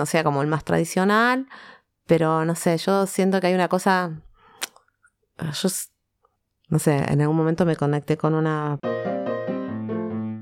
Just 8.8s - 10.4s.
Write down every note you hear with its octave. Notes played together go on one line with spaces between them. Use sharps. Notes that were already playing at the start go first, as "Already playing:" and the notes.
A#2 C5 D#5
G3 C4 D5 F5
A#2 C5 D#5
G3 C4
A2
F3 A3
A2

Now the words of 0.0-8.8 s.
no sea como el más tradicional, pero no sé, yo siento que hay una cosa... Yo no sé, en algún momento me conecté con una